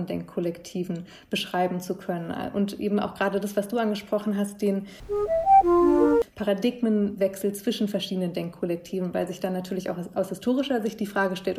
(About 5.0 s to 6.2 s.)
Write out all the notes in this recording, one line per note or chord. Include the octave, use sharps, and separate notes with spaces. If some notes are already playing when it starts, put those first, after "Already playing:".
G#4
E5
G5
F4
D4
A#4